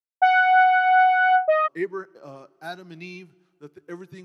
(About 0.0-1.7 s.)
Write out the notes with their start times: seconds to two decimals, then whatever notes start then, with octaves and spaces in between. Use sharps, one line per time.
0.22 F#5
1.48 D#5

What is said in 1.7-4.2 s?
Abraham, uh, Adam and Eve that the, everything